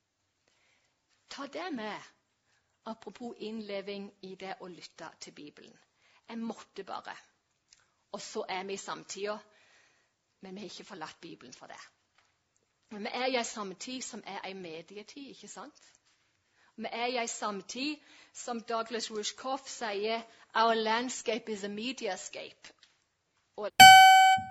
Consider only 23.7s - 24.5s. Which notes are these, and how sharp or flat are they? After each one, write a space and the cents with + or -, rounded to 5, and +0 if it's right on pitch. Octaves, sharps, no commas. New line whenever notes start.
F#5 +45